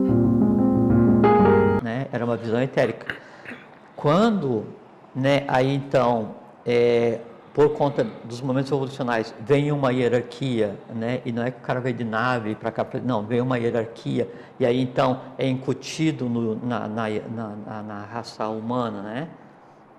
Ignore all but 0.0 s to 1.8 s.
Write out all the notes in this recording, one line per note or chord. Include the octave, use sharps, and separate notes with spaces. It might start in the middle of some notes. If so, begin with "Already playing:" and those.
Already playing: G3 C4
A#2
A#2
G#3
C4
A#2
A#2
G#3
A#3 G#4
G2
G4 A#4